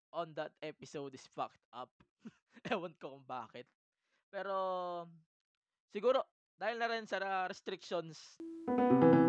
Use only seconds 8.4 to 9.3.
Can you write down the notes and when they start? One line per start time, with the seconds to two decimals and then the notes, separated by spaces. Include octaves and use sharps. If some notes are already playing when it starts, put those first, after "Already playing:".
Already playing: E4
8.68 B3
8.78 B3
8.90 C3
9.01 E3
9.13 E3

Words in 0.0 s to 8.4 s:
on that episode is fucked up. Ewan ko kung bakit. Pero, siguro, dahil na rin sa restrictions